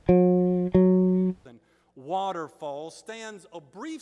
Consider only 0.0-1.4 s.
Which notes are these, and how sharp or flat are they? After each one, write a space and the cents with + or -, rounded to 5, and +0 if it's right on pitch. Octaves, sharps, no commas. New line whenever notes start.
F#3 -45
F#3 -5